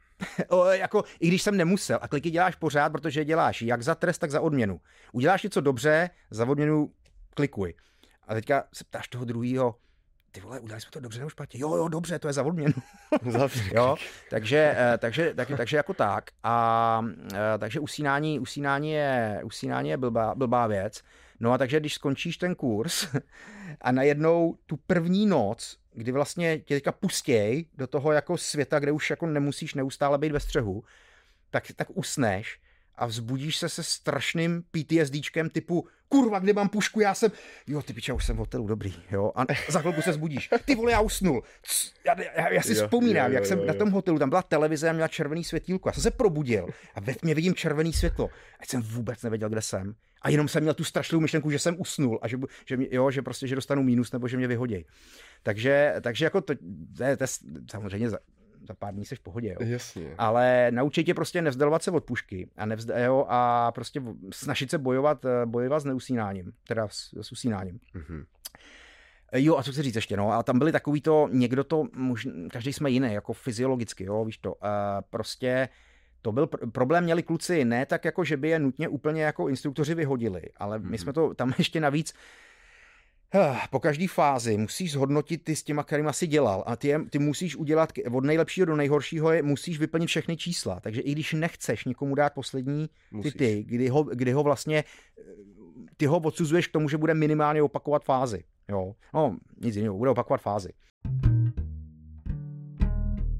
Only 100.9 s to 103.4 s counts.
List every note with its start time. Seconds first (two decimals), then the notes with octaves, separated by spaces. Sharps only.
101.05 C3
101.23 A#2 D#4
101.57 D#2
102.26 D3 F#3
102.80 D#1 G#3
103.18 D#1